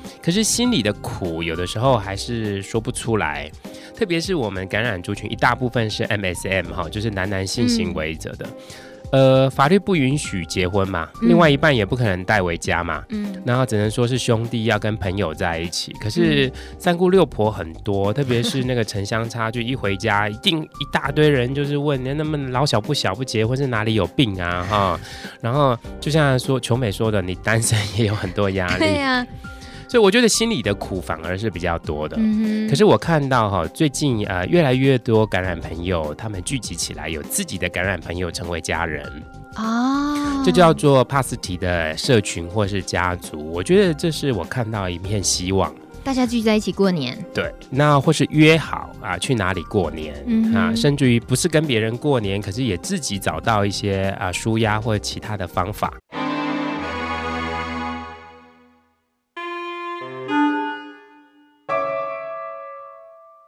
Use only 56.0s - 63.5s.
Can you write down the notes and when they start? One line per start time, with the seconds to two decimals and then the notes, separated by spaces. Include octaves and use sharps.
56.13 D#3 G#3 C4 D4 E4
56.80 E2 B3 G#4 C#6
59.37 F4
60.01 C3
60.28 D4 G#4
61.69 C#5 E5 D6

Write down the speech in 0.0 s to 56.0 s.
可是心里的苦有的时候还是说不出来，特别是我们感染族群一大部分是 MSM 哈，就是男男性行为者的。嗯呃，法律不允许结婚嘛，另外一半也不可能带回家嘛，嗯，然后只能说是兄弟要跟朋友在一起。可是三姑六婆很多，特别是那个城乡差距，一回家一定一大堆人就是问，你那么老小不小不结婚是哪里有病啊哈？然后就像说琼美说的，你单身也有很多压力。对呀。所以我觉得心里的苦反而是比较多的，可是我看到哈，最近呃越来越多感染朋友，他们聚集起来，有自己的感染朋友成为家人啊，这叫做帕斯提的社群或是家族。我觉得这是我看到一片希望。大家聚在一起过年，对，那或是约好啊，去哪里过年、嗯、啊，甚至于不是跟别人过年，可是也自己找到一些啊舒压或者其他的方法。